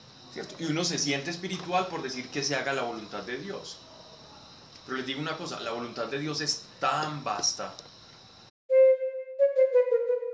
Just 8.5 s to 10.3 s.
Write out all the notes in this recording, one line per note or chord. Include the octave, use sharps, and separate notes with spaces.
C5
C#5
C5
B4
A#4
B4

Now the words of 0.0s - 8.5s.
¿cierto? Y uno se siente espiritual por decir que se haga la voluntad de Dios. Pero les digo una cosa, la voluntad de Dios es tan vasta,